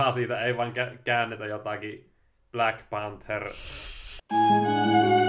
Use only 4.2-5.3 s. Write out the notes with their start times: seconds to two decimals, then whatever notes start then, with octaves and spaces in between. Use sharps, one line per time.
4.31 A2 G#5
4.49 G#3
4.67 D4 F#5
4.85 A2
5.02 F#4